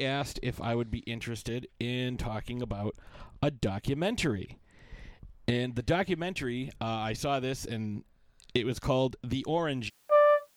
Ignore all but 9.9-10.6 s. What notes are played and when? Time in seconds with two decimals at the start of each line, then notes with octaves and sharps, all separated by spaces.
10.11 D5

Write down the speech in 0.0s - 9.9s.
asked if I would be interested in talking about a documentary. And the documentary, uh, I saw this and it was called The Orange